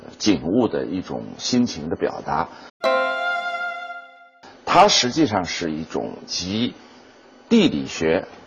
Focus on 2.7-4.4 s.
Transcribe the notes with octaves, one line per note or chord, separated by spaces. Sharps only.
C4 E5 F5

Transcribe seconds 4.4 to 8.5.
它实际上是一种集地理学、